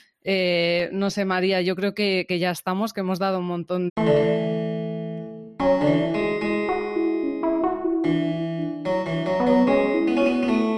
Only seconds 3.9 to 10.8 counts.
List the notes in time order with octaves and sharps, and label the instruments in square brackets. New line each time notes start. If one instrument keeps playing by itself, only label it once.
[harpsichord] E3 [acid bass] A3
[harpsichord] D3
E3
[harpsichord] F#3 [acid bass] C#4
[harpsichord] D3 [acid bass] D4
[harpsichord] E3
[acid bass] E4
[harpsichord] G#3
[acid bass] F#4
[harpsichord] G#3 [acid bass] E4
[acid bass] F#4
E4
C#4
E4
F#4
E4
[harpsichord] E3 [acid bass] D4
[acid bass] E4
D4
[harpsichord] F#3 [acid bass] E4
[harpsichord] E3
[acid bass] D4
[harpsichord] F#3
[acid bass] B3
[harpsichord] F#3
[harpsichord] G#3 [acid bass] C#4
[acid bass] E4
[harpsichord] B3
C#4
[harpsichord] B3 [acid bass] F#4
[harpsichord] B3
[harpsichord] A3 [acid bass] E4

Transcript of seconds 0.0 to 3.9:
eh, no sé, María, yo creo que, que, ya estamos, que hemos dado un montón